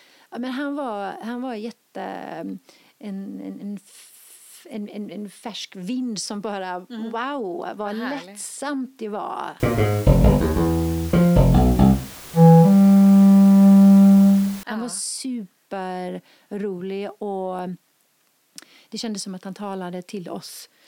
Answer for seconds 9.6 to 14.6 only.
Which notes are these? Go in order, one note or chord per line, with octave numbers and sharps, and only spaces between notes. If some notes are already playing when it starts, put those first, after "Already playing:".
A#2
G#2
F1
G1
D#2
E2
F3
F1
B1
C2
E3
G3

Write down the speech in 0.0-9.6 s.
Ja, men han var, han var jätte... En, en, en, en, en färsk vind som bara, mm. wow, vad lättsamt det var.